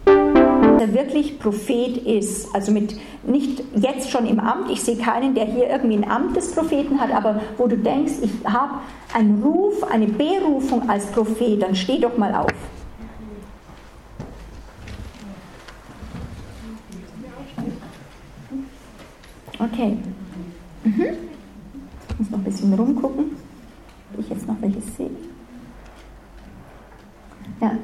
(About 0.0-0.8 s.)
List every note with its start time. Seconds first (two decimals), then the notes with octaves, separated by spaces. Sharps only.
0.07 D4 G4
0.35 C4 E4
0.62 A3 D4